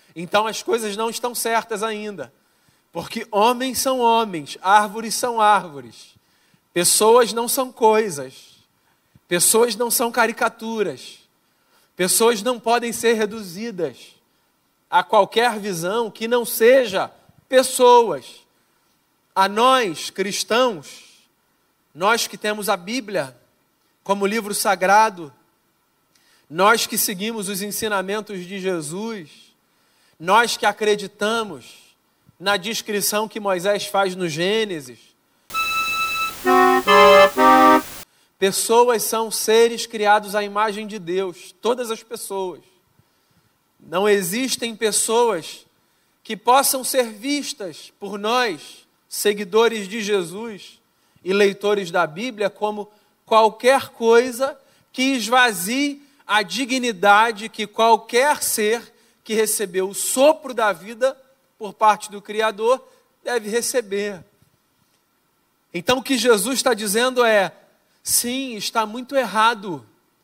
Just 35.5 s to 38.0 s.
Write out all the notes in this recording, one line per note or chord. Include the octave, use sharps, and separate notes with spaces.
E6
C4 F#4
G3 G#4 D5 C6 E6
C4 D#4 G4